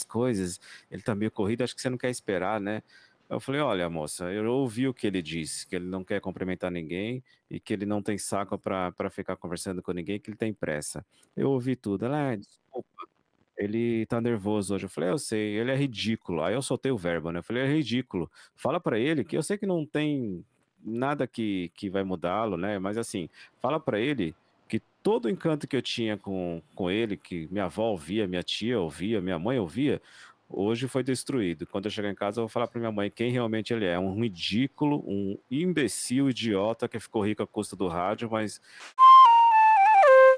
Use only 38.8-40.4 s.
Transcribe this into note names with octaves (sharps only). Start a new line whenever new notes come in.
C6
A#5
A5
G5
A5
G5
D5
C5